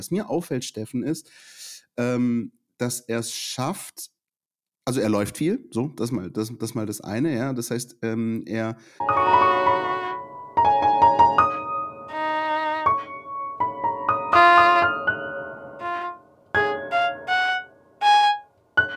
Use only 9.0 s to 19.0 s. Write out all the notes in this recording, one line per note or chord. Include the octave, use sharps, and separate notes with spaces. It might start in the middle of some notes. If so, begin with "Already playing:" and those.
Already playing: G#5 A#5
D#6
F#4 C#6
A#5
B5
C#6
B5
A#5
G#5
G#5
A#5
A#5
D#6
D#4
C#6
B5
A#5
D#6
F4 D#6
D#6
F6
F#6
F4
G#4 G#6
F5
F#5
G#5
F#6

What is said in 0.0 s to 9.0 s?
Was mir auffällt, Steffen, ist, ähm, dass er es schafft, also er läuft viel, so, das mal, das, das mal das eine, ja. Das heißt, ähm, er,